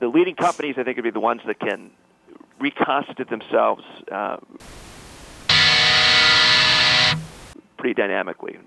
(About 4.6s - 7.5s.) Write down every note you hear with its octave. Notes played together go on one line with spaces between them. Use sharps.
D#3 B3